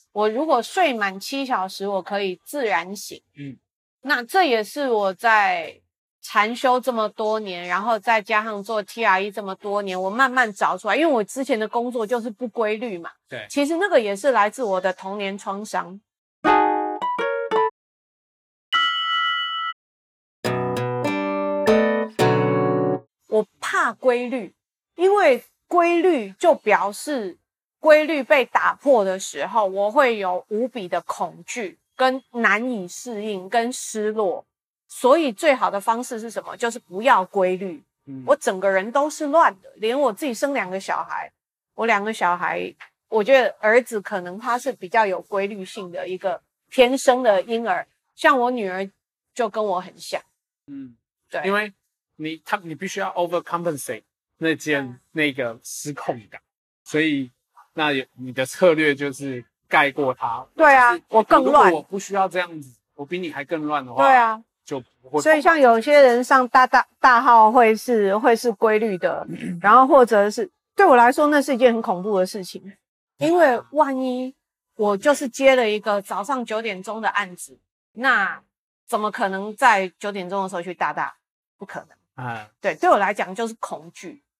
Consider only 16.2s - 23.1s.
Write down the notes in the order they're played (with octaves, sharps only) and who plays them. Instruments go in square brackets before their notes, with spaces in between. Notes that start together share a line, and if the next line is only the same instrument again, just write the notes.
[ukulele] D#4 F#4 G#4 A5
B5
A#4 C#5
A4 B5
[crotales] E6 F6 B6 F#7
[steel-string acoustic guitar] F#2 B2
B2
G3 D4
A3 B3 A4 D5 D#5
B2 D3 F#3 C#4 F#4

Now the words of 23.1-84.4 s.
我怕规律，因为规律就表示。规律被打破的时候，我会有无比的恐惧、跟难以适应、跟失落。所以最好的方式是什么？就是不要规律。嗯，我整个人都是乱的，连我自己生两个小孩，我两个小孩，我觉得儿子可能他是比较有规律性的一个天生的婴儿，像我女儿就跟我很像。嗯，对，因为 你他你必须要 overcompensate 那件、嗯、那个失控感，所以。那你的策略就是盖过他。对啊，我更乱。我不需要这样子，我比你还更乱的话。对啊，就不会。所以像有些人上大大大号会是会是规律的，然后或者是对我来说那是一件很恐怖的事情，因为万一我就是接了一个早上九点钟的案子，那怎么可能在九点钟的时候去大大？不可能。啊，对，对我来讲就是恐惧。